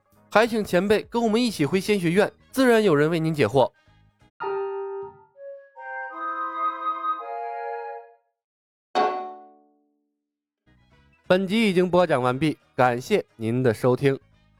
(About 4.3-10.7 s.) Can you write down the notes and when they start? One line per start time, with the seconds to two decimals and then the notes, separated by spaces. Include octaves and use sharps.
4.40 G4 G5 A5 A#5 D#6 F6
5.35 C#5
5.75 C5 G5 A#5
6.10 E4 C5 C6 D#6
7.18 A#4 C#5 F5 G#5
8.95 A3 D4 F#4